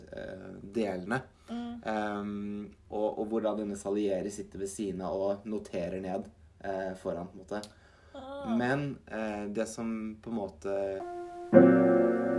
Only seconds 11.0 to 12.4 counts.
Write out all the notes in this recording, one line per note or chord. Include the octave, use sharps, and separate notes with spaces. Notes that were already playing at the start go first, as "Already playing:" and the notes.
Already playing: F4
A#2 F#3 C4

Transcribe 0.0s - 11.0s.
eh, delene. Um, og, og hvor da denne Salieri sitter ved siden av og noterer ned eh, foran, på en måte. Men eh, det som på en måte